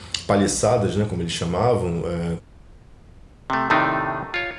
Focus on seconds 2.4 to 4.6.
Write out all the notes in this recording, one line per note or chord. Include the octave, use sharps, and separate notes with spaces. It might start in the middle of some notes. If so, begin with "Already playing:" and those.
C3 A3
A2 C3 D#3 A3 D4 D#4
F4 C#5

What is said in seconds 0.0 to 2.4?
paliçadas, né, como eles chamavam, é,